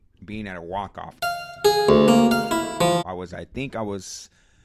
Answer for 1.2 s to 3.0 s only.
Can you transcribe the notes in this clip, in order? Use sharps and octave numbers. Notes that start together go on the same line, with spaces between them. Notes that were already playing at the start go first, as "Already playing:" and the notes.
F5
G#4
D2
A#3
F5
E4
F3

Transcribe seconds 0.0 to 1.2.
being at a walk off.